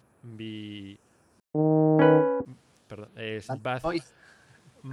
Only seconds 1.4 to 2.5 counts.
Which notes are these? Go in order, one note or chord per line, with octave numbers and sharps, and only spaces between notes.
D#3
C#4 B4